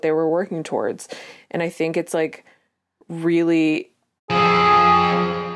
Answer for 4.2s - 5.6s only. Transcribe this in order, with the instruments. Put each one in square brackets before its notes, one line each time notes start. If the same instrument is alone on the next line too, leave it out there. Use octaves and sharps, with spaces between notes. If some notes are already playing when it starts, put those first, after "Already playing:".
[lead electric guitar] F3 C4 [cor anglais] G#4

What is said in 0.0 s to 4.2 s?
they were working towards. And I think it's like really